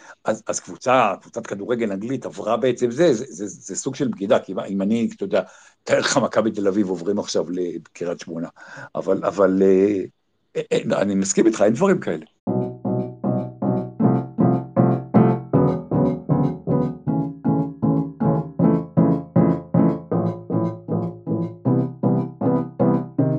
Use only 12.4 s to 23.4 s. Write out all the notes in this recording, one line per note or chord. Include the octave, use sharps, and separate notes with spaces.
C2 B2 F#3
C2 B2 F#3
C2 B2 F#3
C2 B2 F#3
C2 C3 F3 A3
C2 C3 F3 A3
C2 C3 F3 A3
C2 C3 F3 A3
E1 D2 C#3 F#3 B3
E1 D2 C#3 F#3 B3
E1 D2 C#3 F#3 B3
E1 D2 C#3 F#3 B3
D#2 C#3 E3 A3 C#4
D#2 C#3 E3 A3 C#4
D#2 C#3 E3 A3 C#4
D#2 C#3 E3 A3 C#4
F2 C#3 E3 A3
F2 C#3 E3 A3
F2 C#3 E3 A3
F2 C#3 E3 A3
A#1 A2 E3
A#1 A2 E3
A#1 A2 E3
A#1 A2 E3
C2 C3 E3 G3 B3
C2 C3 E3 G3 B3
C2 C3 E3 G3 B3
C2 C3 E3 G3 B3
C3 D#3